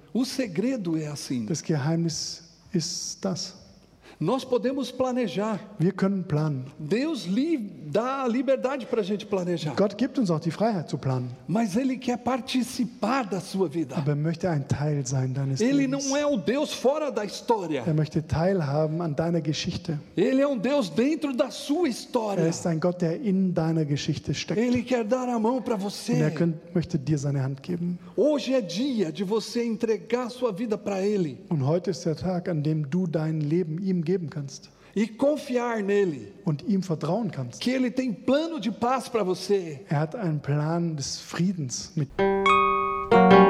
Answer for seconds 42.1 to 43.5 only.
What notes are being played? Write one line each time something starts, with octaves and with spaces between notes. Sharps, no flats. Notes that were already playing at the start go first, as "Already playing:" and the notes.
G3
C#6 D#6
F#3 A#3 F#4 A#4
G3 C#4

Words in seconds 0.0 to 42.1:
O segredo é assim. Das Geheimnis ist das. Nós podemos planejar. Wir können planen. Deus lhe dá a liberdade para a gente planejar. Gott gibt uns auch die Freiheit zu planen, Mas Ele quer participar da sua vida. aber er möchte ein Teil sein deines Ele Lebens. não é o Deus fora da história. Er möchte teilhaben an deiner Geschichte. Ele é um Deus dentro da sua Er história. ist ein Gott, der in deiner Geschichte steckt. Ele quer dar a mão para Und er você. könnt, möchte dir seine Hand geben. Hoje é dia de você entregar sua vida para Ele Und heute ist der Tag, an dem du dein Leben ihm geben kannst e confiar nele, und ihm vertrauen kannst. que Ele tem plano de paz para você, Er hat einen Plan des Friedens mit